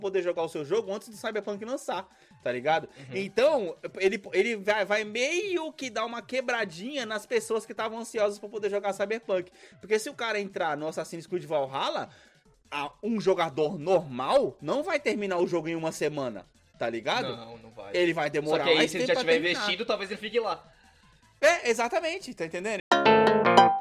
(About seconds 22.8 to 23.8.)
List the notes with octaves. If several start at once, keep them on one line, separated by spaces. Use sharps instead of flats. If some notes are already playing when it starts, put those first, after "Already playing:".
C#3 G#3 F4
G#1 A3 A4
G#3
A#2 F3
G5 B5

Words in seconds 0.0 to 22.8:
poder jogar o seu jogo antes do Cyberpunk lançar, tá ligado? Uhum. Então, ele, ele vai, vai meio que dar uma quebradinha nas pessoas que estavam ansiosas pra poder jogar Cyberpunk. Porque se o cara entrar no Assassin's Creed Valhalla, um jogador normal não vai terminar o jogo em uma semana, tá ligado? Não, não vai. Ele vai demorar Só que aí, se ele já tiver terminar. investido, talvez ele fique lá. É, exatamente, tá entendendo?